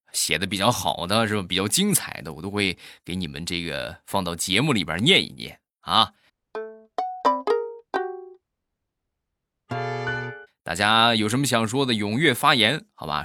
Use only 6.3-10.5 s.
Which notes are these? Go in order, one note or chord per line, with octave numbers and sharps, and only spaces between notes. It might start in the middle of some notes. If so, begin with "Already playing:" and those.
A3
F#5
C4 D5 B5
G#4 A#4
F#4 G4
B2 G#4 A4 D5 F5
F#6